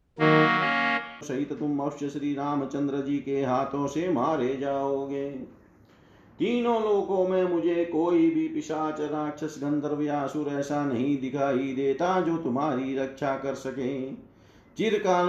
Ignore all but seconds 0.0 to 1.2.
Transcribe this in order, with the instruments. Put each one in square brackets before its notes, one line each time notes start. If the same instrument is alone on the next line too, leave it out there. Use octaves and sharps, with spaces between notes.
[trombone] D#3 [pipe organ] F#3 A#3
[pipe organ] A#3 C#4